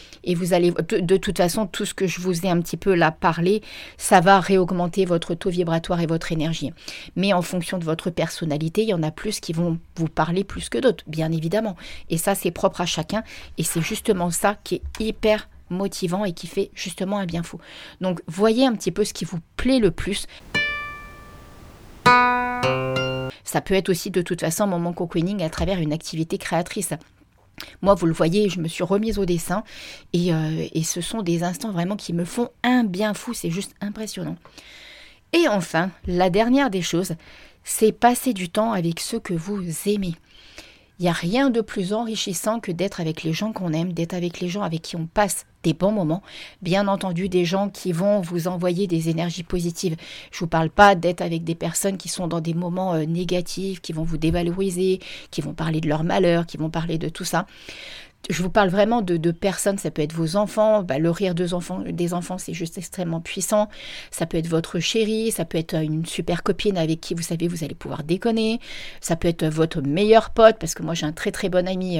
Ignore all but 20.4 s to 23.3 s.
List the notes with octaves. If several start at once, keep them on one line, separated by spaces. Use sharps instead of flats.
D5
B3
C3
F5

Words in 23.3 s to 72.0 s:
Ça peut être aussi de toute façon moment cocooning à travers une activité créatrice. Moi, vous le voyez, je me suis remise au dessin et, euh, et ce sont des instants vraiment qui me font un bien fou, c'est juste impressionnant. Et enfin, la dernière des choses, c'est passer du temps avec ceux que vous aimez. Il n'y a rien de plus enrichissant que d'être avec les gens qu'on aime, d'être avec les gens avec qui on passe des bons moments. Bien entendu, des gens qui vont vous envoyer des énergies positives. Je ne vous parle pas d'être avec des personnes qui sont dans des moments euh, négatifs, qui vont vous dévaloriser, qui vont parler de leur malheur, qui vont parler de tout ça je vous parle vraiment de, personnes, ça peut être vos enfants, bah, le rire des enfants, des enfants c'est juste extrêmement puissant, ça peut être votre chérie, ça peut être une super copine avec qui vous savez vous allez pouvoir déconner, ça peut être votre meilleur pote, parce que moi j'ai un très très bon ami,